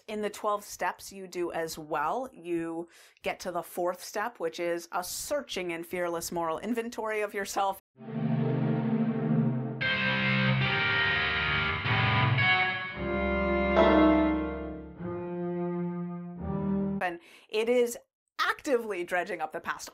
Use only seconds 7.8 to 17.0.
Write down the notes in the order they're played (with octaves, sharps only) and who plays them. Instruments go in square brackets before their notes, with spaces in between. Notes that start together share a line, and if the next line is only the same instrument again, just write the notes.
[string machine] C3 D#3 A3 A#3
[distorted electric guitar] C2 C5
G4 A#4
C2 A2
C#5 F#5
[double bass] C#2 F3 [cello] G3 F4
[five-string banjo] A3 E5 [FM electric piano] D#4 A#4
[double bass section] F3
D#2 G3